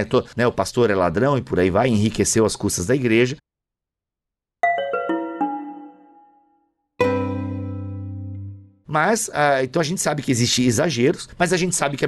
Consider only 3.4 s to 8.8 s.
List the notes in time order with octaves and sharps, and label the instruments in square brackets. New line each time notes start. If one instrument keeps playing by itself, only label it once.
[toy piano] F5
C#5
B4
E4
D4
[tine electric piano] G2 [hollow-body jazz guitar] C4 B4